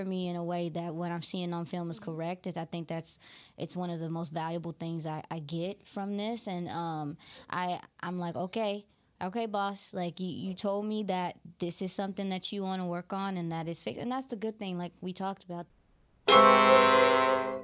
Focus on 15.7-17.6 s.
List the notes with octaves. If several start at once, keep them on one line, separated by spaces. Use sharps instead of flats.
G#2 C3 C4 G#4 B4 C5 C#6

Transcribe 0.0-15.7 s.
me in a way that what I'm seeing on film is correct. It's, I think that's it's one of the most valuable things I, I get from this, and um, I I'm like okay okay boss like you, you told me that this is something that you want to work on and that is fixed and that's the good thing like we talked about